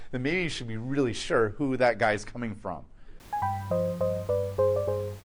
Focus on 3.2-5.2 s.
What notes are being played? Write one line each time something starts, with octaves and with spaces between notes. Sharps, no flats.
G#5
G2 G5 B5
F3 C5 D#5
G2 C5 D#5
G2 B4 D5
G2 G#4 C5
D5
G2 G#4 C5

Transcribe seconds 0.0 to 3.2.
then maybe you should be really sure who that guy is coming from.